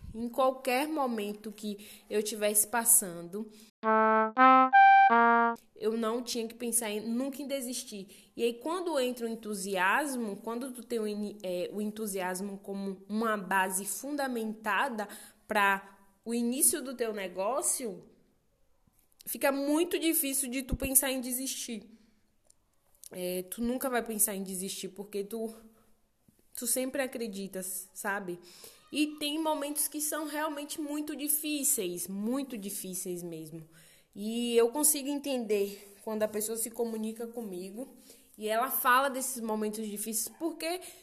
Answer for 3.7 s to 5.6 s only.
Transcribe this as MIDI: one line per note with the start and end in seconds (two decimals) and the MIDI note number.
3.85 4.25 57
4.38 4.64 60
4.74 5.09 79
5.10 5.52 58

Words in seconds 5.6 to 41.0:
eu não tinha que pensar em, nunca em desistir. E aí, quando entra o entusiasmo, quando tu tem o, é, o entusiasmo como uma base fundamentada para o início do teu negócio, fica muito difícil de tu pensar em desistir. É, tu nunca vai pensar em desistir porque tu tu sempre acreditas, sabe? E tem momentos que são realmente muito difíceis, muito difíceis mesmo. E eu consigo entender quando a pessoa se comunica comigo e ela fala desses momentos difíceis porque